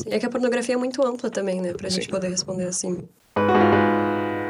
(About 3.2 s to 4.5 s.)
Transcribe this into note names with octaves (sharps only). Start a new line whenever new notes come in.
G#2 B4
F#4
G#2
F4
G#2 B4